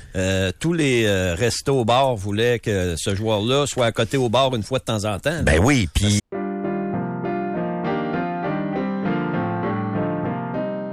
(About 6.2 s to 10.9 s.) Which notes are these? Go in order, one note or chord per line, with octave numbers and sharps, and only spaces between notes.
G3 D4 F4
D#3 G3 D4 F4
C3 F3 A#3
G3 D4 F4
F3 A#3 D#4
D#3 A#3 D4 G4
F3 C4 F4
D#3 G3 D4 G4
G3 C4 G4
D3 F3 A#3
A2 F3 C4
A2 G3 D4 G4
D3 F3 A3 D#4
C3 F3 A#3 F4
G3 C4 D#4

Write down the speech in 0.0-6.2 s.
Euh, tous les euh, restos au bar voulaient que ce joueur-là soit à côté au bar une fois de temps en temps. Ben oui, puis...